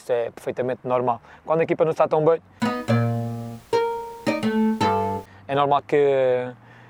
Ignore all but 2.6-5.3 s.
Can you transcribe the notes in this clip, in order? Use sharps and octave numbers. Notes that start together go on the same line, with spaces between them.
B3 D#4
A#2 D5
A#4
D#4 D5
A3
G2 A4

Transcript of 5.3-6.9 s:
é normal que,